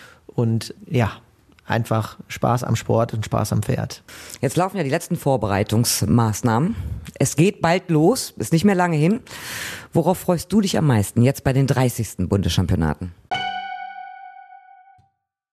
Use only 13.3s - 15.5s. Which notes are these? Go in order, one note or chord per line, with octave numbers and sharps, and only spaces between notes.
F#5 G5 C#7 F#7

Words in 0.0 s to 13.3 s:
und ja, einfach Spaß am Sport und Spaß am Pferd. Jetzt laufen ja die letzten Vorbereitungsmaßnahmen. Es geht bald los, ist nicht mehr lange hin. Worauf freust du dich am meisten jetzt bei den 30. Bundeschampionaten?